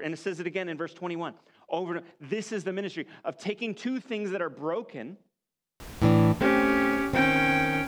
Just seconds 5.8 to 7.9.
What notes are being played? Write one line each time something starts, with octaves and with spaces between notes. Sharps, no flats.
A2 E3 D4
A3 C4 C#4 G4
D#3 C4 C#4 G5